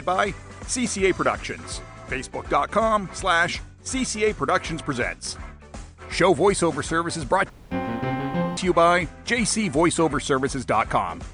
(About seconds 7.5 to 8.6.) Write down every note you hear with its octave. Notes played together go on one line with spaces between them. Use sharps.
F#2 C4
A#2
C3 C4
C#3
F3 C5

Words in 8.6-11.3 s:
to you by jcvoiceoverservices.com.